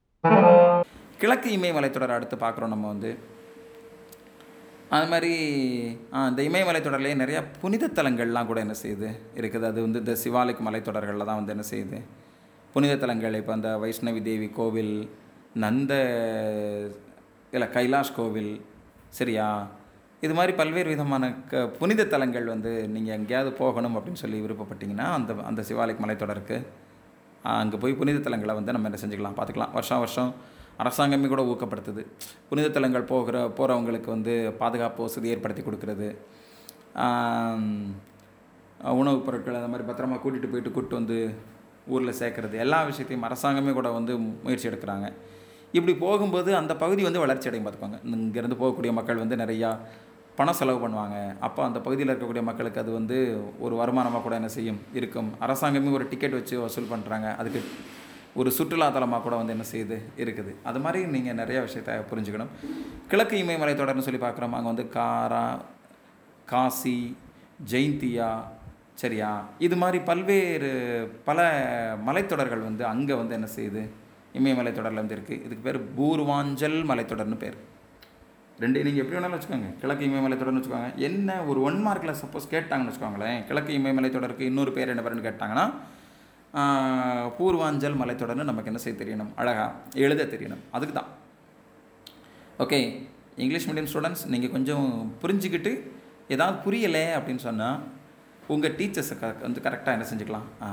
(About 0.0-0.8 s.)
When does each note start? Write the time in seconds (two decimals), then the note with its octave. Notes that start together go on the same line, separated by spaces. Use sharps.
0.25 E3
0.30 A3
0.35 G3
0.40 F3